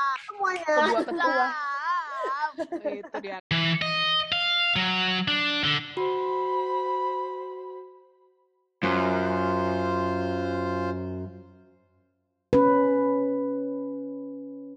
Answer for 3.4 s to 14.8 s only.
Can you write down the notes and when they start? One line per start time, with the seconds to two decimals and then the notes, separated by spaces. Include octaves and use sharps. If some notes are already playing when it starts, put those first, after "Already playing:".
3.51 E3
3.82 D#5
4.32 F5
4.76 F#3
5.28 D4
5.64 D3
5.97 F#4 C5 B5
8.83 F#2 F4 C5
12.53 C#4 B4